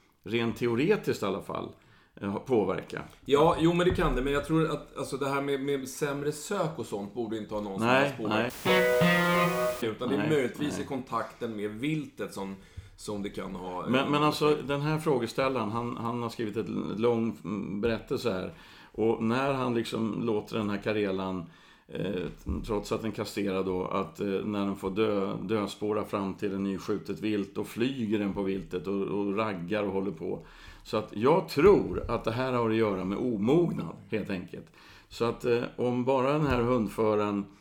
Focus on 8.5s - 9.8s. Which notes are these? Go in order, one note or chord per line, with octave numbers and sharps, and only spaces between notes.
F#3 F#4 B4 D#5
F3 D#4
F#4 B4 D#5